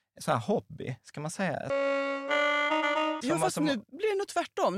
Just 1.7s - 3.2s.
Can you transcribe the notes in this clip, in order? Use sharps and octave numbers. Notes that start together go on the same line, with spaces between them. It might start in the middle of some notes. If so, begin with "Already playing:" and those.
Already playing: C#4
D4
D#4
D4
D#4